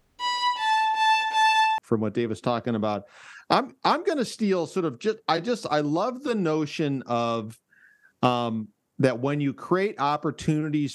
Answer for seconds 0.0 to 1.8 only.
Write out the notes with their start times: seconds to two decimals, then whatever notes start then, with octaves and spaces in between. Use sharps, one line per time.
0.21 B5
0.58 A5
0.96 A5
1.32 A5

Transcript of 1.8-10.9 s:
from what Dave is talking about. I'm I'm going to steal sort of just I just I love the notion of um that when you create opportunities